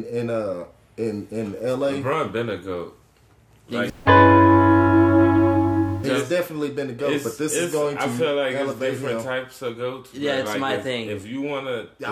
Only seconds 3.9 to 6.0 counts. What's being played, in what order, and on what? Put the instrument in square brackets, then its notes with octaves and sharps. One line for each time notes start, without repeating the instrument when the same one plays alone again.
[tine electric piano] G2 C6 A6 [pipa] G#3 B4 [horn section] C#4 [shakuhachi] E4